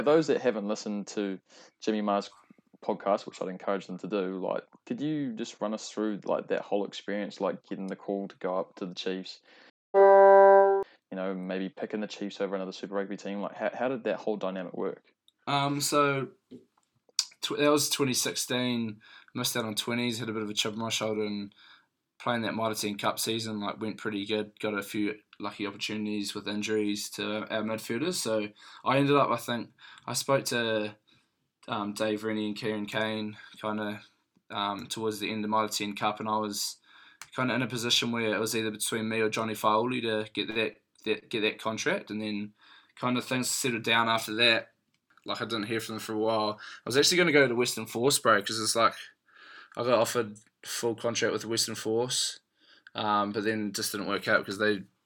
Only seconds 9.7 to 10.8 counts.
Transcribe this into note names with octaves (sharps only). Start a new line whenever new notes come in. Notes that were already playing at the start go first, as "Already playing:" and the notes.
G3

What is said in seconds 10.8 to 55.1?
you know, maybe picking the Chiefs over another Super Rugby team? Like how how did that whole dynamic work? Um, so tw- that was 2016. Missed out on 20s. Had a bit of a chip on my shoulder, and playing that Mitre 10 Cup season like went pretty good. Got a few lucky opportunities with injuries to our midfielders. So I ended up, I think, I spoke to um, Dave Rennie and Kieran Keane kind of um, towards the end of Mitre 10 Cup, and I was kind of in a position where it was either between me or Johnny Fa'auli to get that, that get that contract, and then kind of things settled down after that. Like I didn't hear from them for a while. I was actually going to go to Western Force, bro, because it's like I got offered full contract with Western Force, um, but then just didn't work out because they